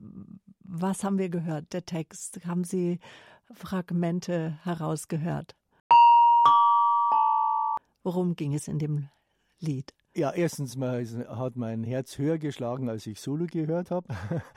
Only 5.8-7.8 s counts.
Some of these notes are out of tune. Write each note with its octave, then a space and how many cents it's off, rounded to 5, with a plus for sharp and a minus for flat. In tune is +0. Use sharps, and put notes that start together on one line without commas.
A#5 +20
D6 -30
A5 +5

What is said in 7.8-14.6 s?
Worum ging es in dem Lied? Ja, erstens mal hat mein Herz höher geschlagen, als ich Solo gehört habe.